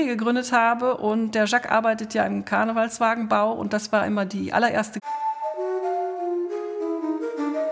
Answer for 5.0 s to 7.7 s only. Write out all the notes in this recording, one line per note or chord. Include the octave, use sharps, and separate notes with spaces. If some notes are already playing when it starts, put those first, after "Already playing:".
A5
D#5
F#4
F5
F4
G#4
E4
D#4
A#4
D4
D#5